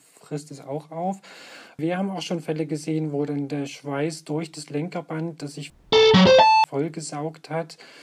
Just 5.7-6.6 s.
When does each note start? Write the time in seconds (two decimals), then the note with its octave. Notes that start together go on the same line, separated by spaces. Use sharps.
5.93 A4
6.14 F#3
6.27 C5
6.39 A5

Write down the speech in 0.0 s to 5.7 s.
frisst es auch auf. Wir haben auch schon Fälle gesehen, wo dann der Schweiß durch das Lenkerband, das sich